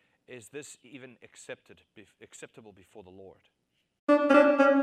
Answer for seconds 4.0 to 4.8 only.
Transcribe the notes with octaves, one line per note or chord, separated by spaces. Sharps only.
D4
C#4
D4
C#4